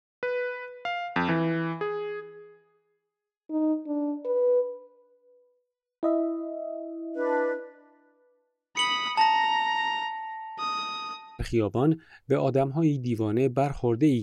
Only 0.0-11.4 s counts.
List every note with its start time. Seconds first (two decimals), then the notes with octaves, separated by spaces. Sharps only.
0.23 B4
0.85 F5
1.16 F2
1.29 E3
1.81 G#4
3.50 D#4
3.87 D4
4.25 B4
6.03 E4 D#5 E5
7.15 D4 B4
8.77 B5 D#6 C#7 F#7
9.17 A5 A#5 A#6
10.59 D#6